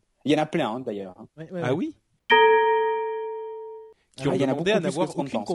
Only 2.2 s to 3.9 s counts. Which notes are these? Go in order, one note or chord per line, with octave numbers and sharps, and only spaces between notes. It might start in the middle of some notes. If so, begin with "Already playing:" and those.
A4 A#5 G#6 A#6 D7 G7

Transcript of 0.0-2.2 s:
il y en a plein hein, d'ailleurs hein. Ouais, ouais, Ah oui.